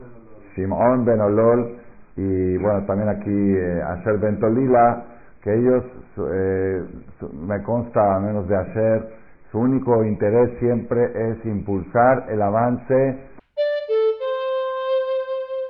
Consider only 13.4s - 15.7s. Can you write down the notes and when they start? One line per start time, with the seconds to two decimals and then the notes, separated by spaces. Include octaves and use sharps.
13.57 D5
13.88 A4
14.20 C5